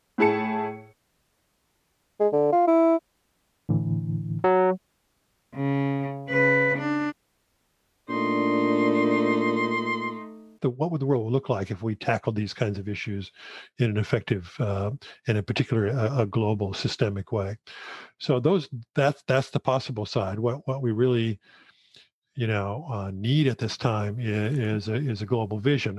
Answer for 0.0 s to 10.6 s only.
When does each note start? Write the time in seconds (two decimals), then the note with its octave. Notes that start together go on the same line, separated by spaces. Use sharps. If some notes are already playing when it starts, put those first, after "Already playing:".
0.18 A2 E4 G#4 A5 C#7
2.20 G#3
2.32 D3
2.52 F4
2.67 E4
3.69 A2 D3 E3
4.44 F#3
5.55 C#3
6.28 C#3 B4
6.78 D4
8.09 A#2 A3 D4 D#4 C6